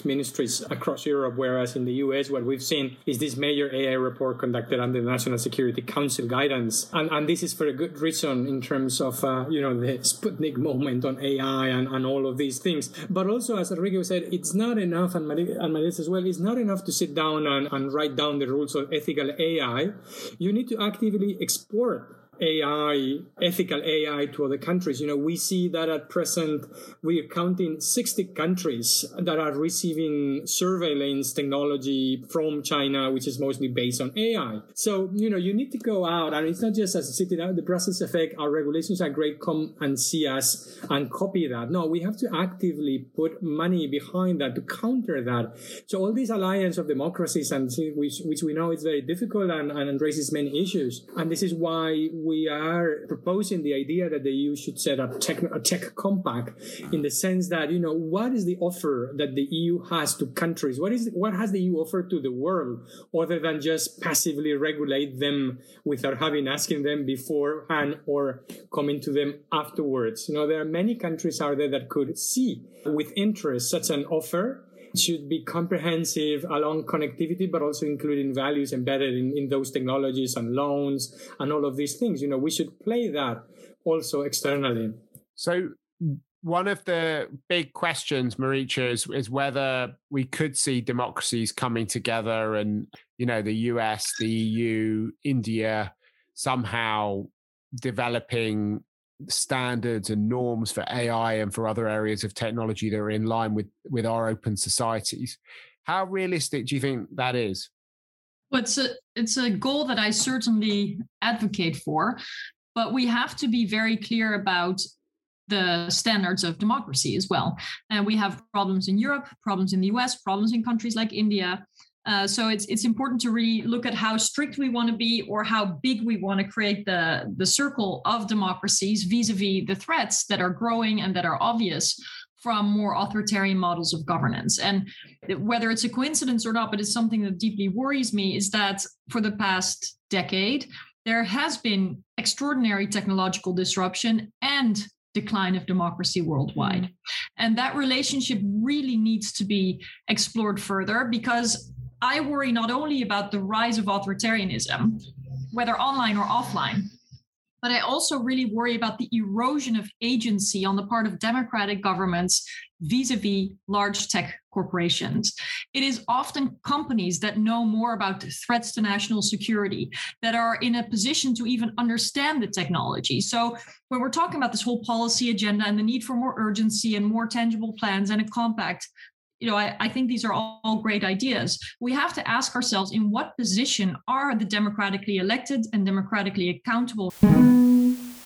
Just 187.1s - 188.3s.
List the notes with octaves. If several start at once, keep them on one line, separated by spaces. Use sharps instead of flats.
G#3
D#3
B3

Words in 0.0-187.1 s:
ministries across Europe, whereas in the U.S. what we've seen is this major AI report conducted under the National Security Council guidance, and and this is for a good reason in terms of uh, you know the Sputnik moment on AI and, and all of these things, but also as Ricky said, it's not enough, and Maris as well, it's not enough to sit down and, and write down the rules of ethical AI. You need to actively explore support AI, ethical AI to other countries. You know, we see that at present we are counting 60 countries that are receiving surveillance technology from China, which is mostly based on AI. So, you know, you need to go out and it's not just as a city, the Brussels effect, our regulations are great, come and see us and copy that. No, we have to actively put money behind that to counter that. So all these alliance of democracies and which, which we know is very difficult and, and raises many issues. And this is why we are proposing the idea that the EU should set up tech, a tech compact in the sense that, you know, what is the offer that the EU has to countries? What is, what has the EU offered to the world other than just passively regulate them without having asking them beforehand or coming to them afterwards? You know, there are many countries out there that could see with interest such an offer should be comprehensive along connectivity, but also including values embedded in, in those technologies and loans and all of these things. You know, we should play that also externally. So one of the big questions, Marietje, is, is whether we could see democracies coming together and, you know, the US, the EU, India somehow developing standards and norms for AI and for other areas of technology that are in line with with our open societies. How realistic do you think that is? Well, it's a it's a goal that I certainly advocate for, but we have to be very clear about the standards of democracy as well. And we have problems in Europe, problems in the US, problems in countries like India. Uh, so it's it's important to really look at how strict we want to be or how big we want to create the the circle of democracies vis-a-vis the threats that are growing and that are obvious from more authoritarian models of governance. And whether it's a coincidence or not, but it's something that deeply worries me is that for the past decade, there has been extraordinary technological disruption and decline of democracy worldwide. And that relationship really needs to be explored further because I worry not only about the rise of authoritarianism, whether online or offline, But I also really worry about the erosion of agency on the part of democratic governments vis a vis large tech corporations. It is often companies that know more about threats to national security that are in a position to even understand the technology. So, when we're talking about this whole policy agenda and the need for more urgency and more tangible plans and a compact, you know, I, I, think these are all, all great ideas. We have to ask ourselves in what position are the democratically elected and democratically accountable